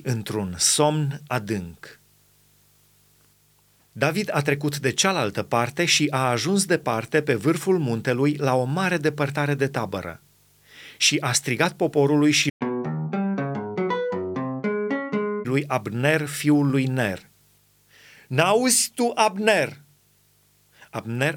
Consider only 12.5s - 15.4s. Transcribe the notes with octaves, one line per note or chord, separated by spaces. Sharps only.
B2
D#2
G3
C#3
G#2
F#3
B4
F#2
C3
G#3
C#4
G#3